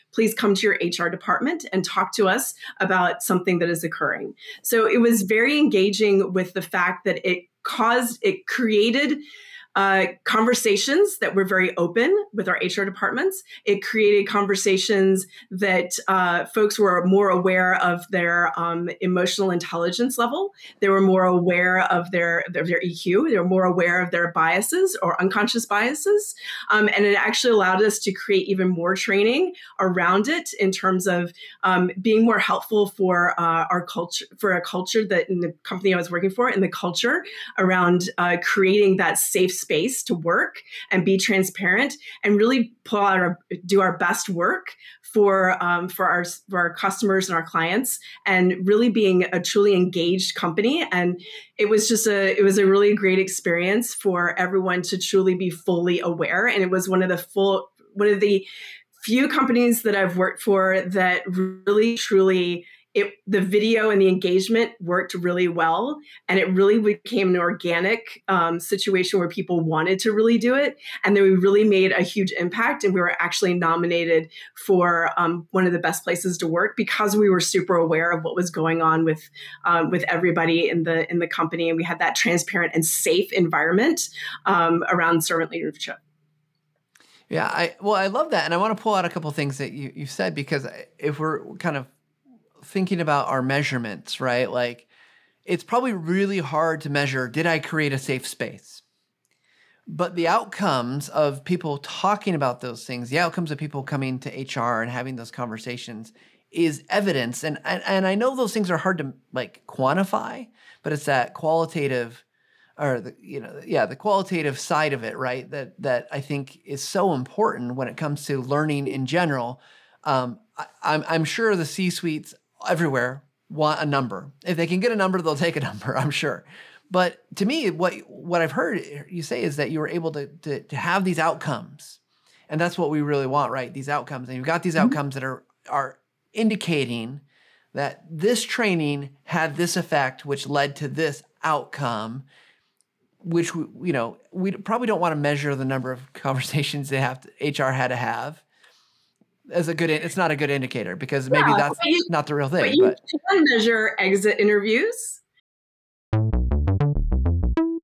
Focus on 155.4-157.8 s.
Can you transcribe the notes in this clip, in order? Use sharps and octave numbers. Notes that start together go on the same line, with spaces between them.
A2
B1
D2
G2
D3
D#1
C2
F2
B1
E4